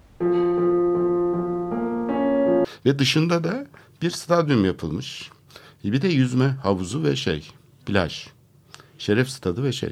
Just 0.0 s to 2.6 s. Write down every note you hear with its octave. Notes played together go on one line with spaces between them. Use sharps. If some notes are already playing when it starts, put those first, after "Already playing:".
F3
F3
F3
F3
A#3
C#4
F3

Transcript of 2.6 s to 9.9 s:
Ve dışında da bir stadyum yapılmış. Bir de yüzme havuzu ve şey plaj. Şeref stadı ve şey.